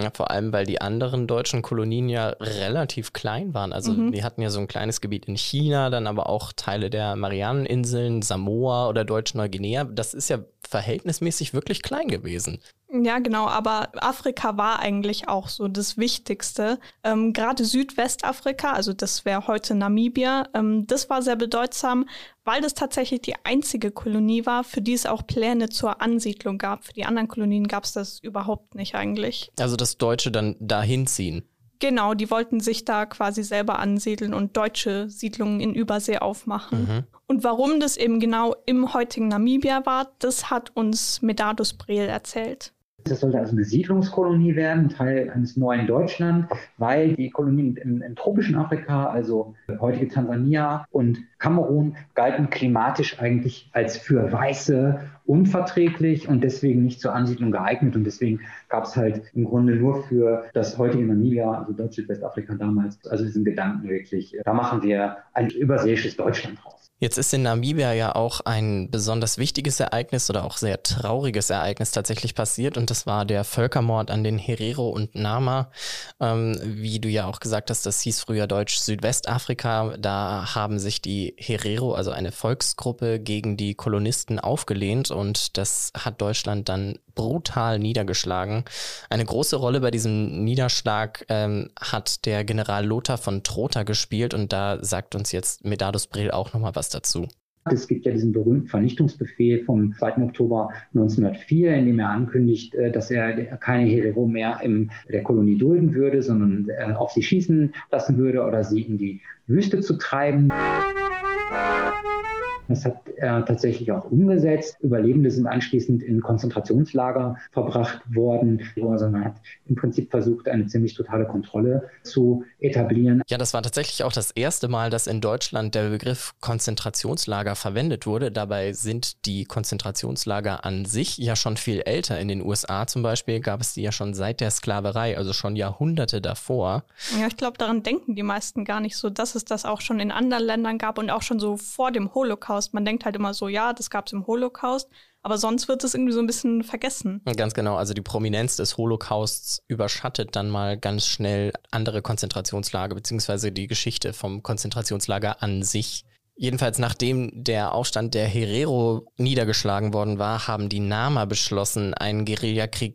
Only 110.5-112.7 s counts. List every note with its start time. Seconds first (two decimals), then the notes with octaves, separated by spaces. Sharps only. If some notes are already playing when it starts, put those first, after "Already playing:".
Already playing: D#3 G#3 C#4
110.58 F#4
110.78 G4
110.95 G4
111.09 F#4
111.23 G4
111.36 G#4
111.49 F3 G#3 B3 D4 F4 A4
111.68 G#4
111.86 G#4
112.04 G#4
112.23 A4
112.41 B4